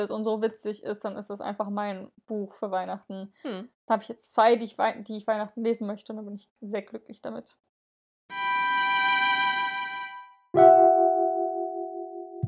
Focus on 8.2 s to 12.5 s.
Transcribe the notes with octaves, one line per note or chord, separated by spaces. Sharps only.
G5 B5
F4 G4 E5 F#5